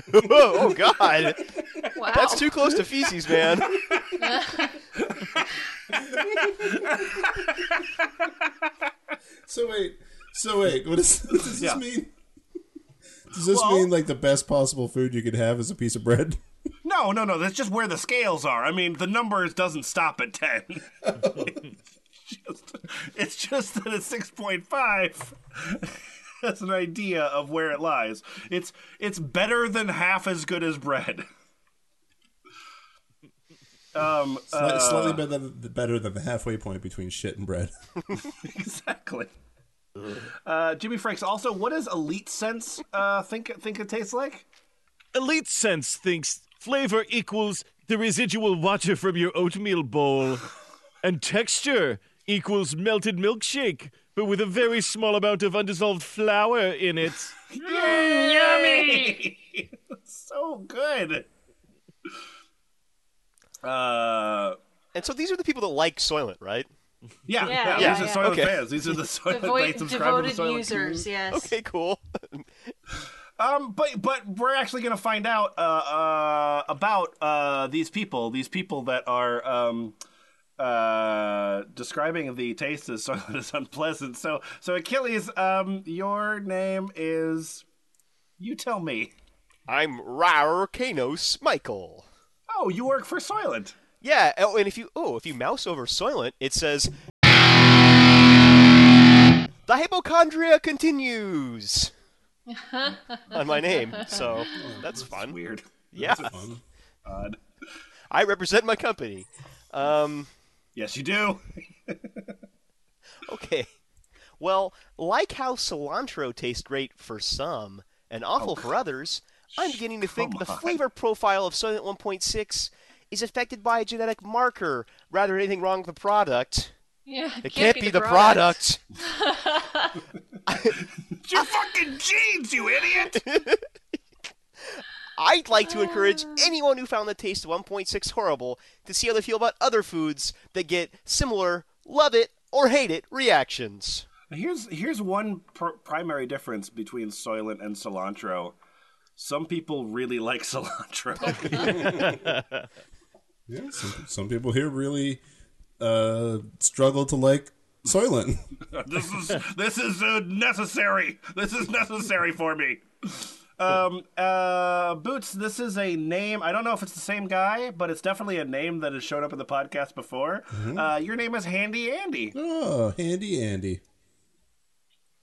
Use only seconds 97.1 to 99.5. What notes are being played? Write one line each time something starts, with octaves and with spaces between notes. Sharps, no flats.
E2 B2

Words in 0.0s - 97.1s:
oh, oh, God. Wow. That's too close to feces, man. So wait, so wait, what, is, what does this Yeah. mean? Does this Well- mean like the best possible food you could have is a piece of bread? No, no, no, that's just where the scales are. I mean, the numbers doesn't stop at 10. it's, just, it's just that at 6.5, that's an idea of where it lies. It's it's better than half as good as bread. Um, Sli- uh, slightly better than, better than the halfway point between shit and bread. exactly. Uh, Jimmy Franks. Also, what does Elite Sense uh, think think it tastes like? Elite Sense thinks flavor equals the residual water from your oatmeal bowl, and texture equals melted milkshake, but with a very small amount of undissolved flour in it. Yummy! so good. Uh, And so these are the people that like Soylent, right? Yeah, Yeah, yeah, yeah, these are yeah. Soylent Okay. fans. These are the Soylent they Devoid, subscribe to the devoted Soylent users, community. yes. Okay, cool. Um, but but we're actually going to find out uh, uh, about uh, these people. These people that are um, uh, describing the taste as Soylent as unpleasant. So so Achilles, um, your name is. You tell me. I'm Rar Kanos Michael. Oh, you work for Soylent. Yeah, oh, and if you oh, if you mouse over Soylent, it says